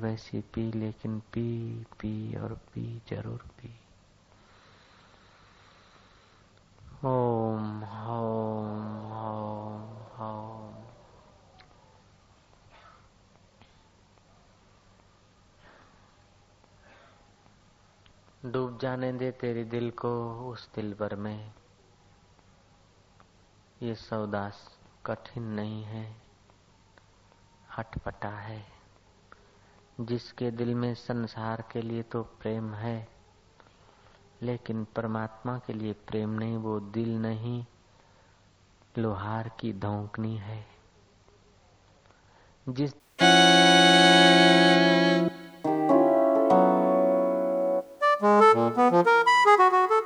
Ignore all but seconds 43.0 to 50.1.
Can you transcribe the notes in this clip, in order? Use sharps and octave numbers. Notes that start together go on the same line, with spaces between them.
F3 C#4 E4 F#5
D#3 G4
C#4 E4 F4
A4
F#3 B3
D5
G#3
A4
A#2
B3
F3
A#4
B5
G#4
F#4
F#4
A4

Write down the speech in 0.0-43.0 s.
वैसी पी, लेकिन पी पी और पी ज़रूर पी। ओम ओम ओम डूब जाने दे तेरे दिल को उस दिल भर में। ये सौदास कठिन नहीं है, हटपटा है। जिसके दिल में संसार के लिए तो प्रेम है, लेकिन परमात्मा के लिए प्रेम नहीं, वो दिल नहीं, लोहार की धोंकनी है। जिस